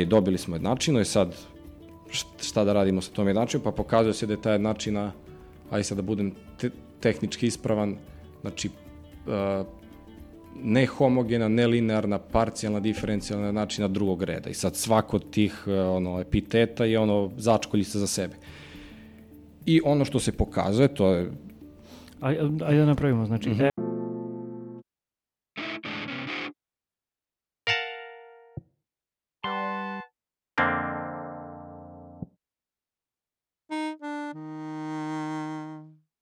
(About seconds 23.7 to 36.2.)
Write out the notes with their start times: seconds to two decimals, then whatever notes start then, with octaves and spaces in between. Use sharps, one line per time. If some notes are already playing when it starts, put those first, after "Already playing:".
23.77 B2 F3 A3
25.57 A3 C#4 D#4 E4 E5
25.85 E2 A2 D3 G#3 D4
26.08 C3 B3 C#4
26.27 D4 E4 F#4 G#4 C5
27.67 A#4 F5 F#5 A5 A#5
29.44 G3 B4 F#5 A5 C6
30.58 F2 D3 A#3 C4 D4
33.71 D#4
34.02 D4
34.34 D#3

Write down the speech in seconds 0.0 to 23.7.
dobili smo jednačinu i sad šta da radimo sa tom jednačinom, pa pokazuje se da je ta jednačina, aj sad da budem te, tehnički ispravan, znači uh, nehomogena, nelinearna, parcijalna, diferencijalna načina drugog reda. I sad svako od tih uh, ono, epiteta je ono začkoljica za sebe. I ono što se pokazuje, to je Ajde da napravimo, znači mm -hmm.